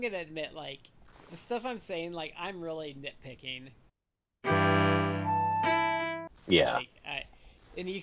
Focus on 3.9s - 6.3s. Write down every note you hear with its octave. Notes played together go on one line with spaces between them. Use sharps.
G2 E3 G4
A5
E4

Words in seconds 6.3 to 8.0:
yeah. Like, I, and you